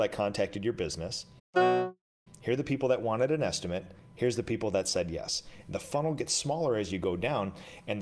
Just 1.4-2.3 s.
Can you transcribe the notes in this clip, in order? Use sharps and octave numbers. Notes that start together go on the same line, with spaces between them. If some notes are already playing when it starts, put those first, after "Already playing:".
B2 F#3 F#4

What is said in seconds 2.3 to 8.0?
here are the people that wanted an estimate, Here's the people that said yes. The funnel gets smaller as you go down, and